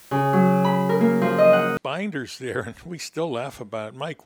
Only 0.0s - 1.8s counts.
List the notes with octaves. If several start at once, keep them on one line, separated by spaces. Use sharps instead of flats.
C#3
F#3
B5
A#4
A#3
F3
D#5
F#5